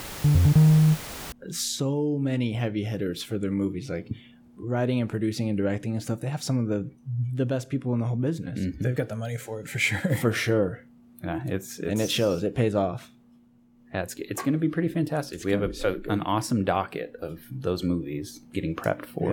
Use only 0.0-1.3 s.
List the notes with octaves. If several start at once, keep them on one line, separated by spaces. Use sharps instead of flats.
D3
F2
D3
D#3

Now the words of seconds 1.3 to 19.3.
so many heavy hitters for their movies, like writing and producing and directing and stuff. They have some of the the best people in the whole business, mm-hmm. They've got the money for it for sure. for sure, Yeah, it's, it's and it shows. It pays off. Yeah, it's, it's going to be pretty fantastic. we have a, a- an awesome docket of those movies getting prepped for.